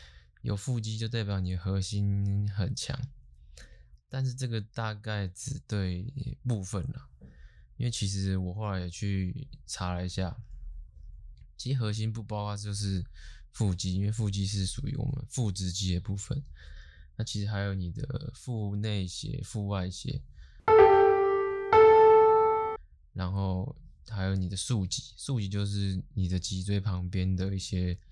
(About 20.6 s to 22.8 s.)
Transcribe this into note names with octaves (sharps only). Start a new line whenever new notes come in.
A4
G4
A4